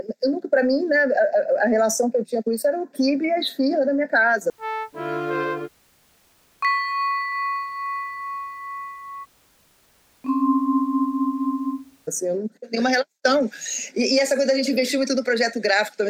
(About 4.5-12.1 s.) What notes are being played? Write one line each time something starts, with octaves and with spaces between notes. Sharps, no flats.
A4
D3 E4 F4
C5
C#6 B6
C4 C#4 C6